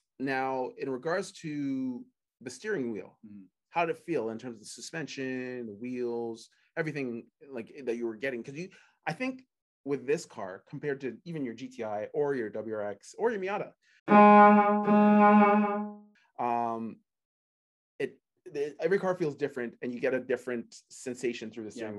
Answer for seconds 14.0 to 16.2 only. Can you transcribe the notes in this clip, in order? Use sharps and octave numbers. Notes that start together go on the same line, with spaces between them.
G#3
G#3